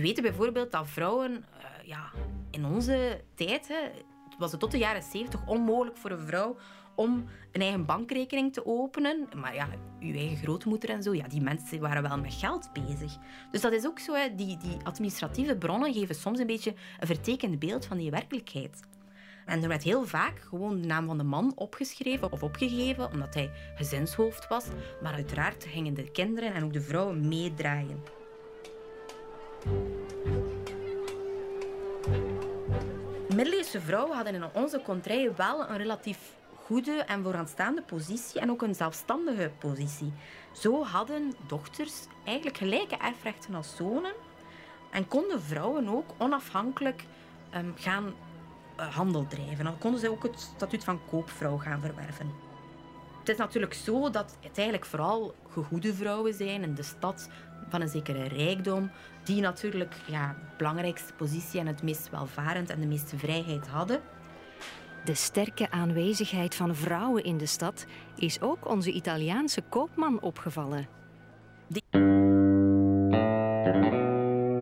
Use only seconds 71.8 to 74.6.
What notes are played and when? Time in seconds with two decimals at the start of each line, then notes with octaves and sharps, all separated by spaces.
71.95 G2
73.13 A2
73.66 F#2
73.74 G2
73.83 A2
73.92 B2